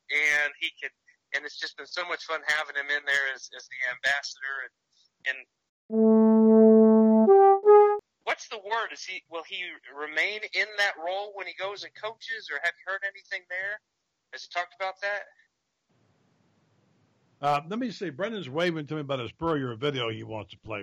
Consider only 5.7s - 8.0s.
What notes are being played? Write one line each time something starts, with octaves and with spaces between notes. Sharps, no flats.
A3
G4
G#4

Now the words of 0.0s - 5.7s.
And he can and it's just been so much fun having him in there as as the ambassador. And and